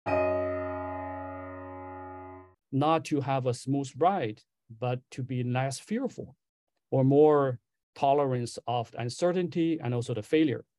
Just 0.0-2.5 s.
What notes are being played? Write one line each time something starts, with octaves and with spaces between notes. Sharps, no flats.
F#2 D#5 D#7